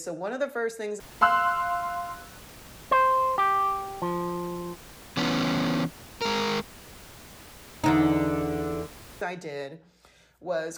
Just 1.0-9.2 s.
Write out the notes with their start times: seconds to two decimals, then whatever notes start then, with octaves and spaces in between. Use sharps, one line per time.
1.21 F5 C6 E6 F#6
2.91 C5
3.38 G4
4.02 F3
5.17 E3 B3 C#4
6.21 G#3 A#4
7.84 E2 D3 D#4